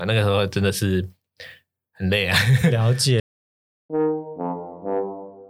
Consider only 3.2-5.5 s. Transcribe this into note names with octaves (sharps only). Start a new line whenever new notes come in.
D#3
F2
G2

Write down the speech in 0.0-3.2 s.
那个时候真的是很累啊，了解。